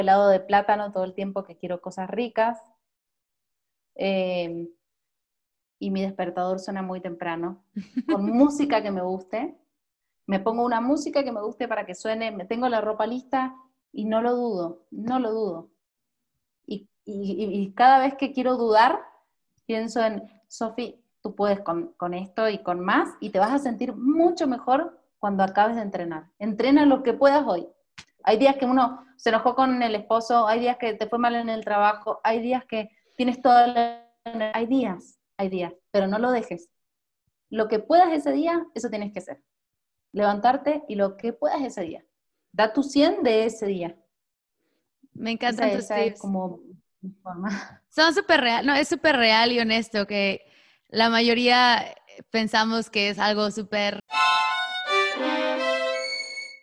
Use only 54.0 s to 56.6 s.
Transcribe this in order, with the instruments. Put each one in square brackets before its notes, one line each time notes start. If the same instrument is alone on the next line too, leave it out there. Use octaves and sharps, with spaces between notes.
[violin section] F5 F#5 A5 C6 E6
F#5
G4 D5
C4 D4 D#4
C5 E5
C#7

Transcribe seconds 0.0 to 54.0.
helado de plátano todo el tiempo que quiero cosas ricas. Eh, y mi despertador suena muy temprano, con música que me guste. Me pongo una música que me guste para que suene, me tengo la ropa lista y no lo dudo, no lo dudo. Y, y, cada vez que quiero dudar, pienso en, Sofi, tú puedes con, con, esto y con más y te vas a sentir mucho mejor cuando acabes de entrenar. Entrena lo que puedas hoy. Hay días que uno se enojó con el esposo, hay días que te fue mal en el trabajo, hay días que tienes toda la... Hay días, hay días, pero no lo dejes. Lo que puedas ese día, eso tienes que hacer. Levantarte y lo que puedas ese día. Da tu 100 de ese día. Me encanta tus tips. como Son súper real, no, es súper real y honesto que la mayoría pensamos que es algo súper